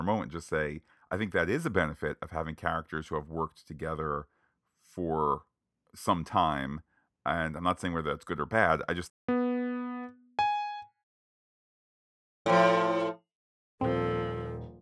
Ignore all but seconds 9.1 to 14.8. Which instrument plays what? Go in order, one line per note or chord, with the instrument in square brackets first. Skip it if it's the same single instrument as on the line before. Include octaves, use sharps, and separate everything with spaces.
[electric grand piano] B3
G#5
[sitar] A2 F3
[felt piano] D#1 [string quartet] A#2 F3 [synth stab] C4 [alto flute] A4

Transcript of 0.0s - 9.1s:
a moment. Just say I think that is a benefit of having characters who have worked together for some time. And I'm not saying whether that's good or bad. I just